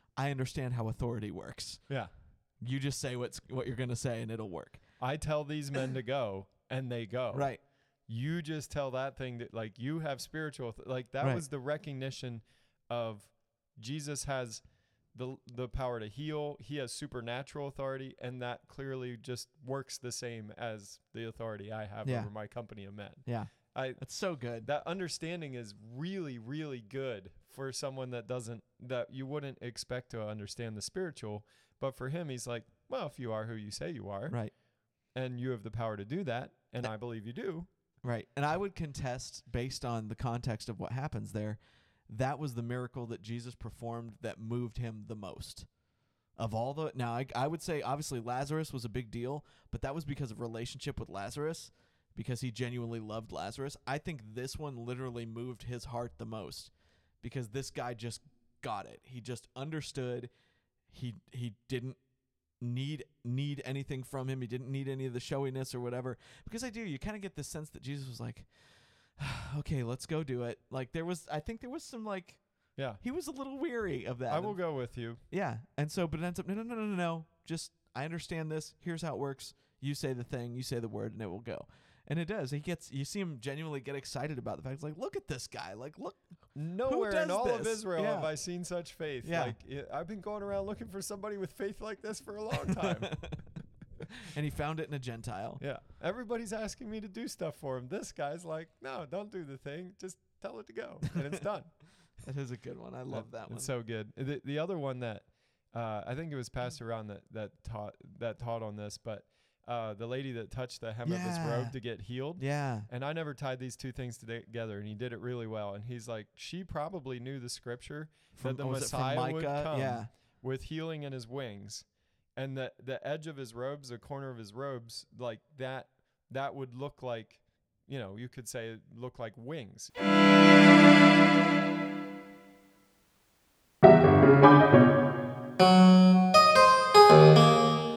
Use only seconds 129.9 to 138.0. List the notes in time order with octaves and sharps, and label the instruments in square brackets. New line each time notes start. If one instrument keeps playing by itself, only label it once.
[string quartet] E3 G3 D4 E4 B4 F5
[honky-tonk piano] E2 G3 F#4 E5
G1
C#3
D3 C#5 G#5 B5 D6 G6
D#5
B2 C#5
[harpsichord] F#3
D#5
C5
G#4
D#2
A#3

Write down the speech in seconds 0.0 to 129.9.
"I understand how authority works. yeah, You just say what's what you're gonna say, and it'll work." I tell these men to go, and they go. Right. You just tell that thing that like you have spiritual, like that Right. was the recognition of Jesus has the the power to heal. He has supernatural authority, and that clearly just works the same as the authority I have Yeah. over my company of men. Yeah. I That's so good. that understanding is really really good for someone that doesn't that you wouldn't expect to understand the spiritual but for him he's like well if you are who you say you are right. and you have the power to do that and i believe you do Right. And I would contest, based on the context of what happens there, that was the miracle that Jesus performed that moved him the most. Of all the. Now, I, I would say, obviously, Lazarus was a big deal, but that was because of relationship with Lazarus, because he genuinely loved Lazarus. I think this one literally moved his heart the most because this guy just got it. He just understood. He he didn't need need anything from him. He didn't need any of the showiness or whatever. Because I do, you kind of get this sense that Jesus was like, "Okay, let's go do it." Like there was, I think there was some like yeah he was a little weary of that. i will go with you Yeah, and so but it ends up no no no no no no. Just I understand this. Here's how it works. You say the thing, you say the word, and it will go. And it does. He gets. You see him genuinely get excited about the fact. It's like, look at this guy. Like, look. nowhere in all of israel Yeah. have i seen such faith Yeah. like i've been going around looking for somebody with faith like this for a long time and he found it in a Gentile. yeah everybody's asking me to do stuff for him this guy's like no don't do the thing just tell it to go and it's done That is a good one. I love that one. It's so good. The, the other one that uh, I think it was passed around that that taught that taught on this, but uh, the lady that touched the hem of his robe to get healed. yeah. And I never tied these two things together, and he did it really well. And he's like, she probably knew the scripture From, that the was it from Messiah would come Yeah. with healing in his wings, and the the edge of his robes, the corner of his robes, like that, that would look like, you know, you could say look like wings.